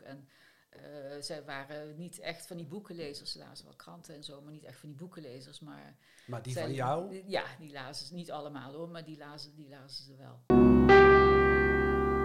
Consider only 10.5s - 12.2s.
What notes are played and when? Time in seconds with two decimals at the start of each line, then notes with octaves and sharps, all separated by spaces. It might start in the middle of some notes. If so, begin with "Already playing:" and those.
Already playing: C#2 B2 F#3 B3 D#4 F#4
10.89 G4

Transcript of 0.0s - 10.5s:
En uh, zij waren niet echt van die boekenlezers. Ze lazen wel kranten en zo, maar niet echt van die boekenlezers. Maar, maar die zij, van jou? Ja, die lazen ze niet allemaal hoor, maar die lazen, die lazen ze wel.